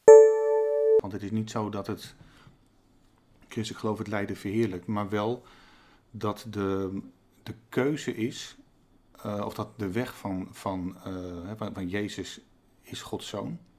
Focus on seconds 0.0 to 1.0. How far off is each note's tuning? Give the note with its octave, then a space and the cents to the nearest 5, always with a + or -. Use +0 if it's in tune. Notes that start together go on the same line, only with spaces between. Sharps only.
A4 +0 D5 -25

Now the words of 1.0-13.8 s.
Want het is niet zo dat het christelijk geloof het lijden verheerlijkt. Maar wel dat de, de keuze is, of dat de weg van, van, van, van Jezus is Gods zoon.